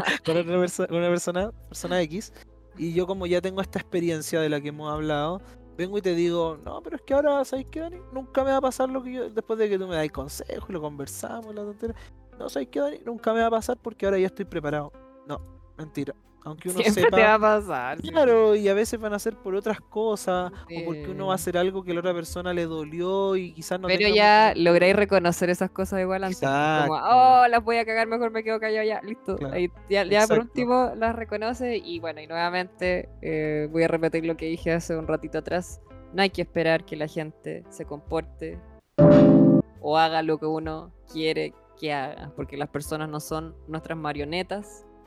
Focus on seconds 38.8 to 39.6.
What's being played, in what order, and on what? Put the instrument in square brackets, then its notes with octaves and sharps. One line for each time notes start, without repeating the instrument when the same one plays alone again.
[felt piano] C#3 E3 G#3 C4 D5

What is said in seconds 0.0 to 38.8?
con, una persona, persona X, y yo como ya tengo esta experiencia de la que hemos hablado, vengo y te digo, no, pero es que ahora, ¿sabes qué, Dani? Nunca me va a pasar lo que yo, después de que tú me das consejo y lo conversamos, la tontería. No, ¿sabes qué, Dani? Nunca me va a pasar porque ahora ya estoy preparado. No, mentira. Aunque uno Siempre te va a pasar. Claro, y a veces van a ser por otras cosas, o porque uno va a hacer algo que a la otra persona le dolió y quizás no Pero ya lográis reconocer esas cosas igual antes. Como, oh, las voy a cagar, mejor me quedo callado ya, listo. ya, por último las reconoce y bueno, y nuevamente eh, voy a repetir lo que dije hace un ratito atrás. No hay que esperar que la gente se comporte